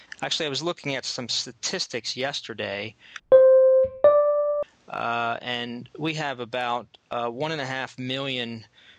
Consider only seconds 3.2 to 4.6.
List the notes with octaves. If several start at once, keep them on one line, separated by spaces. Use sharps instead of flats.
C5
D5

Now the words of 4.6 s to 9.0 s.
uh, and we have about uh, one and a half million